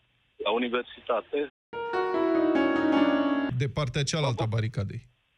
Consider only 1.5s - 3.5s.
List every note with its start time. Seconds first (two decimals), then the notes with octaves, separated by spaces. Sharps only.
1.73 A#4
1.93 F#4
2.14 E4
2.35 D#4
2.55 C#4
2.76 D#4
2.92 C#4
2.97 D4